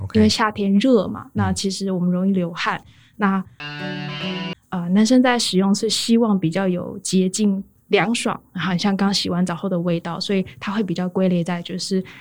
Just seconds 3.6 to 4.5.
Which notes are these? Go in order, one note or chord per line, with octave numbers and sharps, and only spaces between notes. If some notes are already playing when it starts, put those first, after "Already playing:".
Already playing: D3
F#3 D4 F#4
D3
E3 F#3 D4 F#4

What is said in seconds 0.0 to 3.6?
因为夏天热嘛，那其实我们容易流汗。嗯、那